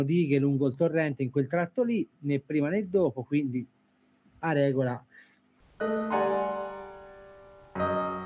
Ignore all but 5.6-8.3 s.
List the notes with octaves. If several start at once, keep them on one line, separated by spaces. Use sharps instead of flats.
A3 D#5 F#6
G3 D5 F#5 G#5 A#5 C6
F#2 D#5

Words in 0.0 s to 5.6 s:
dighe lungo il torrente in quel tratto lì, né prima né dopo, quindi a regola